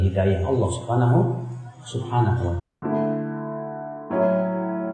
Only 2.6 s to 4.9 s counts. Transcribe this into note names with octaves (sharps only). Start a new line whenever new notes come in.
D3 A3 E4
A2 F#3 C#4 E4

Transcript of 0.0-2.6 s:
hidayah Allah Subhanahu Subhanahu wa